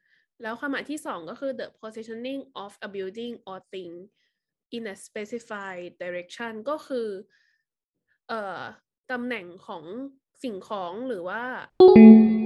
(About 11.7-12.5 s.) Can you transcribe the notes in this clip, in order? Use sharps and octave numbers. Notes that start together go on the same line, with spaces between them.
F#4
G#4
A3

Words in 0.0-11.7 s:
แล้วความหมายที่สองก็คือ the positioning of a building or thing in a specified direction ก็คือ เอ่อตำแหน่งของสิ่งของหรือว่า